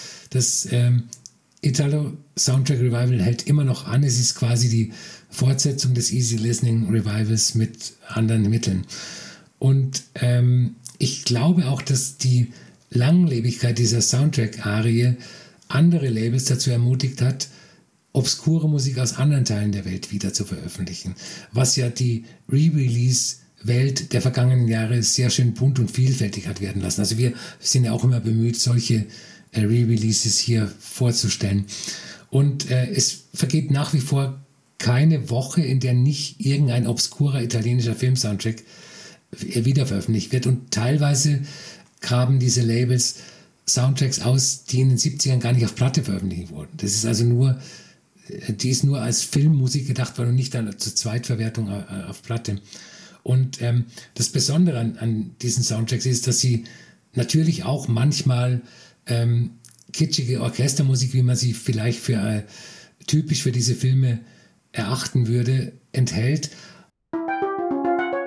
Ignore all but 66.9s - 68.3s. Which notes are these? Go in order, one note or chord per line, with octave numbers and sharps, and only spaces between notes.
E4
G5
G4
F4
C#4
F4
F#5
C#5